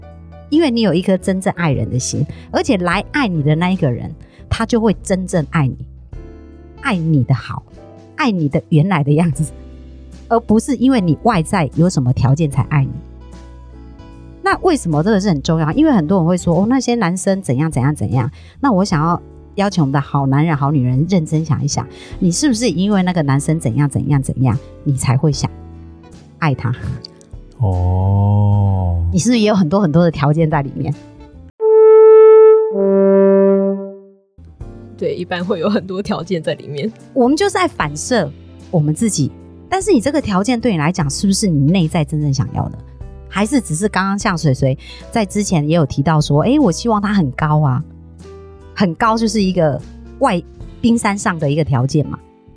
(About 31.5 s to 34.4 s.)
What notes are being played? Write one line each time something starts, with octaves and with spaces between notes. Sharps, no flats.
A4
G3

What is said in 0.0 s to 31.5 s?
因为你有一颗真正爱人的心，而且来爱你的那一个人。他就会真正爱你，爱你的好，爱你的原来的样子，而不是因为你外在有什么条件才爱你。那为什么这个是很重要？因为很多人会说，哦，那些男生怎样怎样怎样。那我想要邀请我们的好男人、好女人认真想一想，你是不是因为那个男生怎样怎样怎样，你才会想爱他？哦，你是不是也有很多很多的条件在里面？